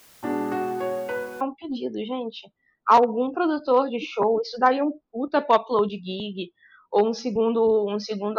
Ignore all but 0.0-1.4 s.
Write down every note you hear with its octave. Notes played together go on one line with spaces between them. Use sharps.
B2 G#3 D4
F#4
C#5
B4